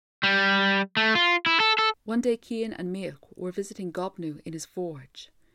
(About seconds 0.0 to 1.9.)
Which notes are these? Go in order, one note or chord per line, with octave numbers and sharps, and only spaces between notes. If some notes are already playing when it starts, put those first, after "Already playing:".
G3
A3
F4
E4
A4
A4